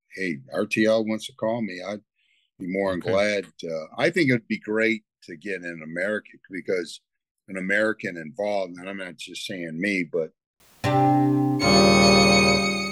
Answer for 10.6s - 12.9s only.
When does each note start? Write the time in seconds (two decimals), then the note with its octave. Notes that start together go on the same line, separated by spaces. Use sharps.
10.84 C3 D4 G4
11.61 D#2 A#2 C#3 G3 F4 D#6 C#7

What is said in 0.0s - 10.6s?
hey, RTL wants to call me. I'd be more than okay. glad. Uh, I think it'd be great to get an American because an American involved. And I'm not just saying me, but